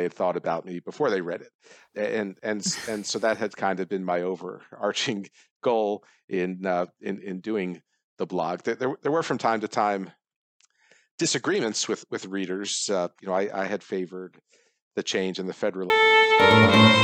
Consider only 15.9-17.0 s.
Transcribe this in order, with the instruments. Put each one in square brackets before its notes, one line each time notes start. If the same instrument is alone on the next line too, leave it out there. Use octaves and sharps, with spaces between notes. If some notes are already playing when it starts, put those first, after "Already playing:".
Already playing: [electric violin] A4
[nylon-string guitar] G2 [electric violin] A#4
[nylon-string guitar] A2
G2
[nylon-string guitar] A2 [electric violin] C5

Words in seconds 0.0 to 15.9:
had thought about me before they read it. And and and so that had kind of been my overarching goal in uh, in in doing the blog. There, there, were from time to time disagreements with with readers. Uh, you know, I, I had favored the change in the federal